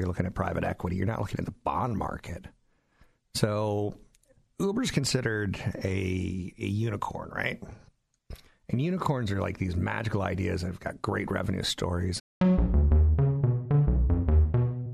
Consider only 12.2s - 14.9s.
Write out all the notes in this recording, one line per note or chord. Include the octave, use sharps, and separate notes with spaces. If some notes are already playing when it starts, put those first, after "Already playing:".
F#3
A#1
D2
D#2
C#3
B2
D3
B1
F2
D#2
B2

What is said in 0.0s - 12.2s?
You're looking at private equity. You're not looking at the bond market. So Uber's considered a a unicorn, right? And unicorns are like these magical ideas that have got great revenue stories.